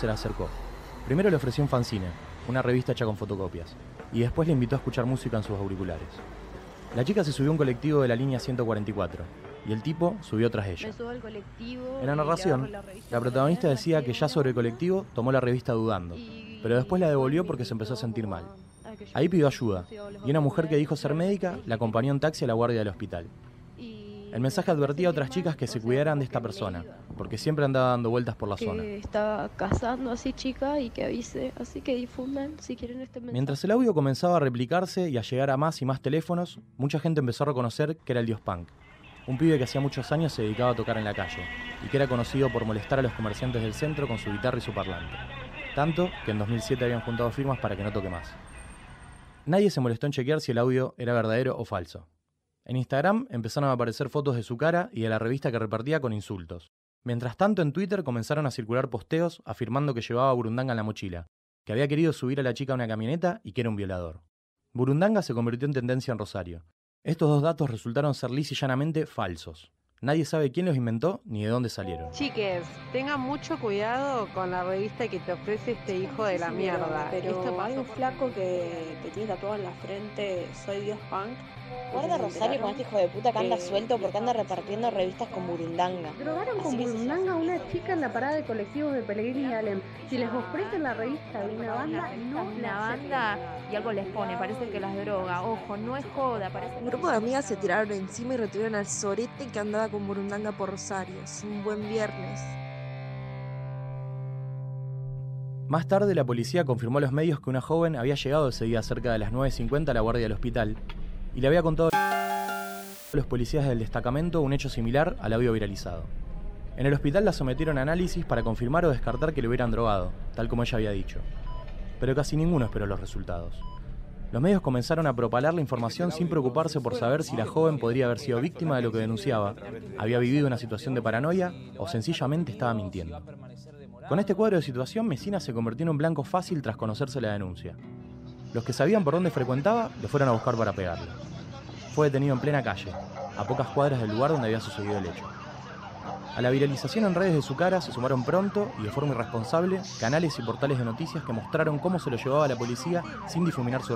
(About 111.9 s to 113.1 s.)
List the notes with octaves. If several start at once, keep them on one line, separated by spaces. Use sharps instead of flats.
G3 G#5
F5
G#5
F5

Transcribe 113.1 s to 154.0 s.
a los policías del destacamento un hecho similar al audio viralizado. En el hospital la sometieron a análisis para confirmar o descartar que le hubieran drogado, tal como ella había dicho. Pero casi ninguno esperó los resultados. Los medios comenzaron a propalar la información sin preocuparse por saber si la joven podría haber sido víctima de lo que denunciaba, había vivido una situación de paranoia o sencillamente estaba mintiendo. Con este cuadro de situación, Mesina se convirtió en un blanco fácil tras conocerse la denuncia. Los que sabían por dónde frecuentaba lo fueron a buscar para pegarle. Fue detenido en plena calle, a pocas cuadras del lugar donde había sucedido el hecho. A la viralización en redes de su cara se sumaron pronto y de forma irresponsable canales y portales de noticias que mostraron cómo se lo llevaba la policía sin difuminar su